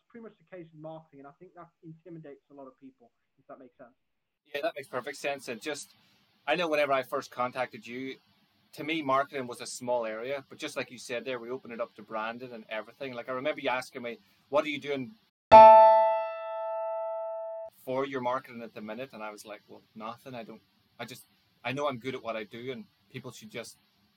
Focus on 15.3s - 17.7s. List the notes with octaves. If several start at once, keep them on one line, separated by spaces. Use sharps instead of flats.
E5 A5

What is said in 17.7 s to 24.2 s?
for your marketing at the minute?" And I was like, "Well, nothing. I don't. I just I know I'm good at what I do, and people should just